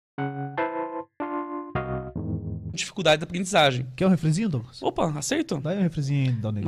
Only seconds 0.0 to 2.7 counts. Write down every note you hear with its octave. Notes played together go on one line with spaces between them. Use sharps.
C#3 F#5
E4 B4 C5 A5 C6
D4 F4 C6
C2 F#4 D#5 F5
E2 G#2 D#3